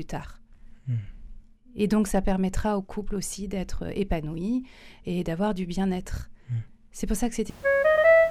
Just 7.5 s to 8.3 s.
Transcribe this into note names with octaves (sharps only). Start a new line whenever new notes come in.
C#5
D#5
D#5
E5